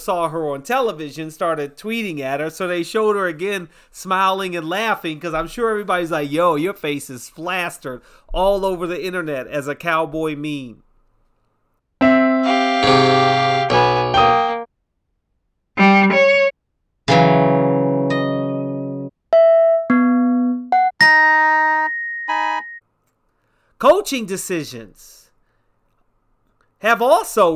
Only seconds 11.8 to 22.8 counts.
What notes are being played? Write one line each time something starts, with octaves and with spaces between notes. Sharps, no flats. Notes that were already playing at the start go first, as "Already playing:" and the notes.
C4 E5
G4 F5
G#2 C3
B1 B3 G#5
A#3 G5 D#6
G3
C#5
C#3 E3 F#3
D#5
E5
B3
F#5
D#4 A#6
D#4 G#5 B5